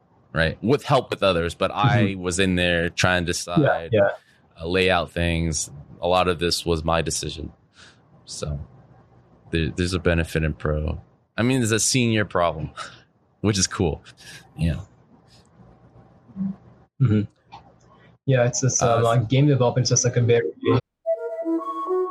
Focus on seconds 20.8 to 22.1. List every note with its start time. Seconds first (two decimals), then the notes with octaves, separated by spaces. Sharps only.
21.05 E5
21.17 A#4
21.30 E5
21.43 E4
21.59 C#6
21.87 F#4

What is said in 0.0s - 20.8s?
right? With help with others, but I mm-hmm. was in there trying to decide, yeah, yeah. Uh, lay out things. A lot of this was my decision. So there, there's a benefit in pro. I mean, there's a senior problem, which is cool. Yeah. Mm-hmm. Yeah, it's just um, uh, game development is just like a very